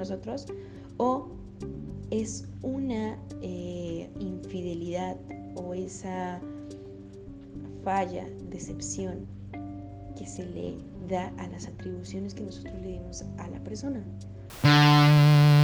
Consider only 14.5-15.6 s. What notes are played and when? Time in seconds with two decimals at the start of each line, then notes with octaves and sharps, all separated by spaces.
14.64 D3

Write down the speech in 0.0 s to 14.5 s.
nosotros? ¿O es una eh, infidelidad o esa falla, decepción que se le da a las atribuciones que nosotros le dimos a la persona